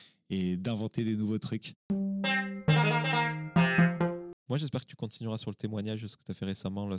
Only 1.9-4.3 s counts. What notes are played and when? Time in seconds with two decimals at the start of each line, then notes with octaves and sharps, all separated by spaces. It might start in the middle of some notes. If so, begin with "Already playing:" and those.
Already playing: G3
2.24 C4
2.68 D#3 C4
2.76 A#3
2.83 G#3
2.91 A#3
3.04 C4
3.13 A#3
3.56 C3 F3
3.78 F3
4.00 F3